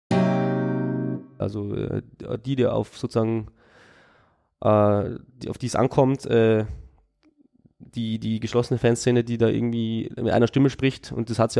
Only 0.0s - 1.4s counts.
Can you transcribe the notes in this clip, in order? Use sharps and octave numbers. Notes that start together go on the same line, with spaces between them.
C3 F#3 A#3 D#4 G4